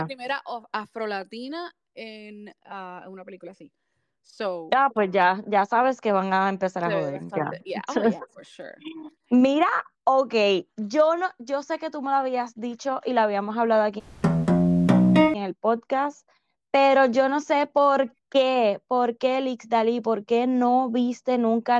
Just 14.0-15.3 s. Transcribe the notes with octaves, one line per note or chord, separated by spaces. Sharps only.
E2
F2
B1
D#4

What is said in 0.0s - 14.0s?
primera of- afrolatina en ah, una película así. So, Ah, pues ya, ya sabes que van a empezar a joder. Yeah, oh yeah, for sure. Mira, ok, yo no, yo sé que tú me lo habías dicho y lo habíamos hablado aquí